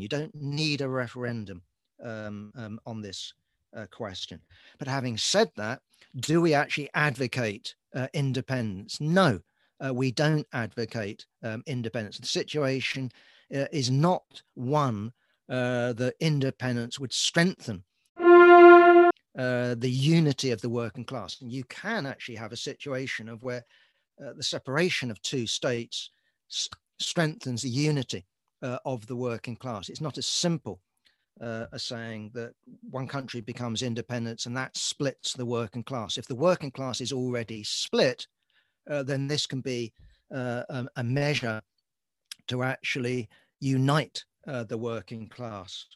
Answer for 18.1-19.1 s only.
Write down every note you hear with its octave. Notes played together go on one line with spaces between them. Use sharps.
F4